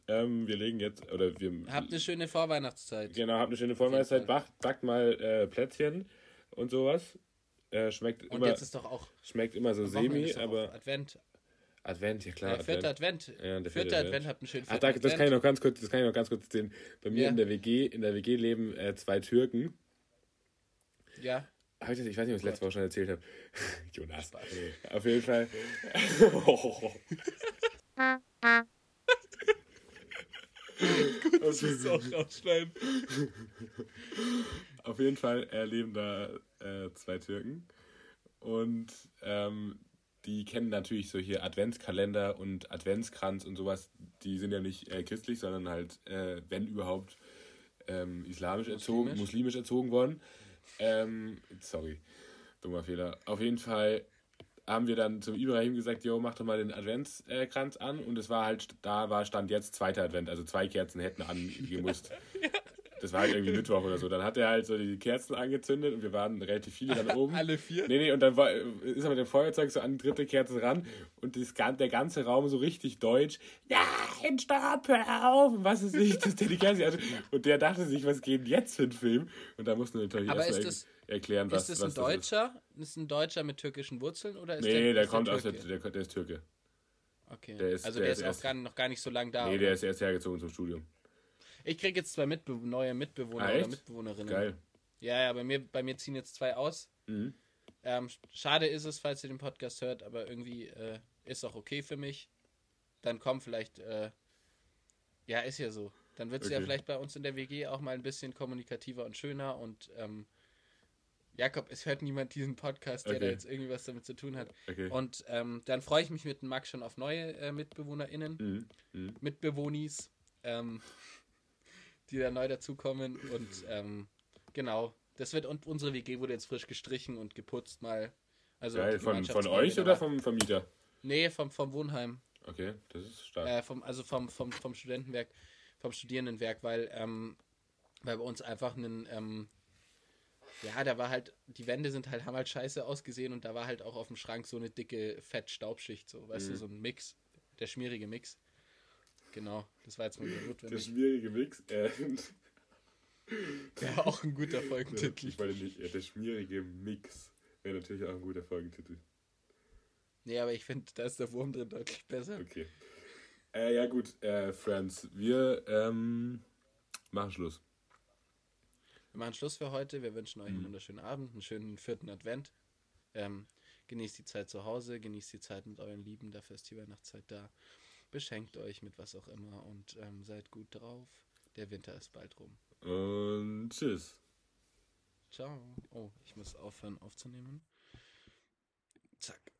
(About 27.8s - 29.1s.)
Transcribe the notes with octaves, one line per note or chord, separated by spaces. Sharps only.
C4
A#3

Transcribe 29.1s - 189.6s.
das ist auch rausschneiden. Auf jeden Fall äh, leben da äh, zwei Türken. Und ähm, die kennen natürlich so hier Adventskalender und Adventskranz und sowas. Die sind ja nicht äh, christlich, sondern halt, äh, wenn überhaupt, ähm, islamisch erzogen, Muslimisch. muslimisch erzogen worden. Ähm, sorry, dummer Fehler. Auf jeden Fall haben wir dann zum Ibrahim gesagt, jo, mach doch mal den Adventskranz an. Und es war halt, da war Stand jetzt zweiter Advent, also zwei Kerzen hätten angemusst. Das war halt irgendwie Mittwoch oder so. Dann hat er halt so die Kerzen angezündet und wir waren relativ viele dann oben. Alle vier? Nee, nee, und dann war, ist er mit dem Feuerzeug so an die dritte Kerze ran und das, der ganze Raum so richtig deutsch. Nein, stopp, hör auf! Und was ist nicht, dass der die Kerze also, Und der dachte sich, was geht jetzt für ein Film? Und da mussten wir natürlich Aber erst ist mal das- erklären, was, ist das was ein das Deutscher? Ist. das ein Deutscher mit türkischen Wurzeln oder ist Nee, der, der, ist kommt aus der, der, der ist Türke. Okay. der ist- also der der ist ist, erst- auch gar, noch gar nicht so lange da. Nee, oder? der ist erst hergezogen zum Studium. Ich krieg jetzt zwei Mitbe neue Mitbewohner Ah, oder? Mitbewohnerinnen. Geil. Ja, ja, bei mir, bei mir ziehen jetzt zwei aus. Mhm. Ähm, schade ist es, falls ihr den Podcast hört, aber irgendwie äh, ist auch okay für mich. Dann kommen vielleicht, äh, ja, ist ja so. Dann wird es ja Okay. vielleicht bei uns in der WG auch mal ein bisschen kommunikativer und schöner und ähm, Jakob, es hört niemand diesen Podcast, der da Okay. jetzt irgendwie was damit zu tun hat. Okay. Und ähm, dann freue ich mich mit dem Max schon auf neue äh, MitbewohnerInnen, Mhm. Mhm. Mitbewohnis, ähm, die da neu dazukommen. Und ähm, genau, das wird und unsere WG wurde jetzt frisch gestrichen und geputzt mal. Also Geil. Von, von euch oder vom Vermieter? Nee, vom, vom Wohnheim. Okay, das ist stark. Äh, vom, also vom, vom, vom Studentenwerk, vom Studierendenwerk, weil, ähm, weil bei uns einfach ein, ähm, ja, da war halt, die Wände sind halt, haben halt scheiße ausgesehen und da war halt auch auf dem Schrank so eine dicke Fett-Staubschicht, so, weißt Mhm. du, so ein Mix, der schmierige Mix. Genau, das war jetzt mal Der notwendig. schmierige Mix. Äh, Der war auch ein guter Folgentitel. ich wollte nicht, äh, der schmierige Mix. Wäre natürlich auch ein guter Folgentitel. Nee, aber ich finde, da ist der Wurm drin deutlich besser. Okay. Äh, ja, gut, äh, Friends, wir ähm, machen Schluss. Wir machen Schluss für heute. Wir wünschen euch einen Mhm. wunderschönen Abend, einen schönen vierten Advent. Ähm, genießt die Zeit zu Hause, genießt die Zeit mit euren Lieben, dafür ist die Weihnachtszeit da. Beschenkt euch mit was auch immer und ähm, seid gut drauf. Der Winter ist bald rum. Und tschüss. Ciao. Oh, ich muss aufhören aufzunehmen. Zack.